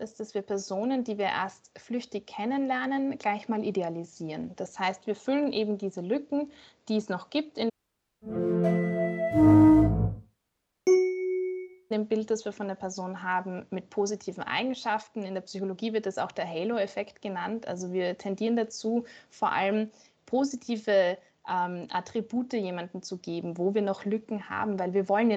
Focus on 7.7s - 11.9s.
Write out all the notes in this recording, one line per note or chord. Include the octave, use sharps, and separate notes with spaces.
F3 A3
E5
G#1 A3 D#4
A1 G#2
F#4